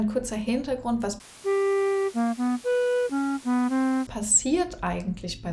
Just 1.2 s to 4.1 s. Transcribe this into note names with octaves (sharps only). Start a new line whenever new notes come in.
G4
A#3
B3
B4
C#4
B3
C4